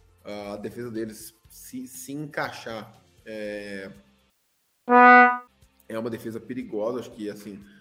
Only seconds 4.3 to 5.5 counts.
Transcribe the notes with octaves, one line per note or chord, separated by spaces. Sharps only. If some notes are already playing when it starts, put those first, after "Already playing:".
B3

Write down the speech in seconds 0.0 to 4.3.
Ah, a defesa deles, se, se encaixar, é,